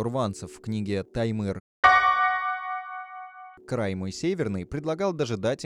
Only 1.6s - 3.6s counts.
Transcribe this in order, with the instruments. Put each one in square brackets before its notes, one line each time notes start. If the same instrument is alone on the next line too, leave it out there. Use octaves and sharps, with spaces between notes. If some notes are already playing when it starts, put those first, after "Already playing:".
[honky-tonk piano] F#5 C#6 D6 F#6 A#6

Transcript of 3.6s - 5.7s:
Край мой северный» предлагал даже дать